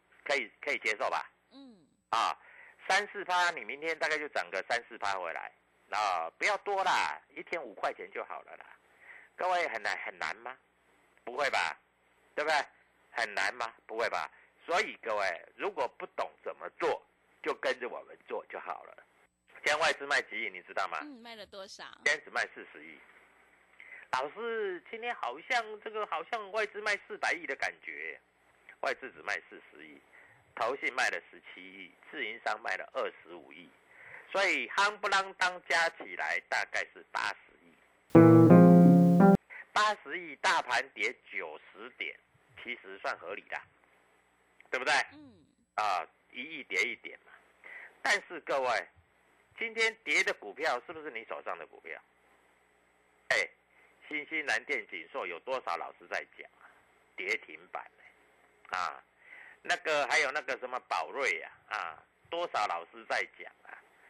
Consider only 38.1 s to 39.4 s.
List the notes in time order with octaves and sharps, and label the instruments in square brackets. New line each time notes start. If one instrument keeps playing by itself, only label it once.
[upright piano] A#2 [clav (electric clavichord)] E3
[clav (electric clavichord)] F3 [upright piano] G#3 C4
[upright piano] C#3
G3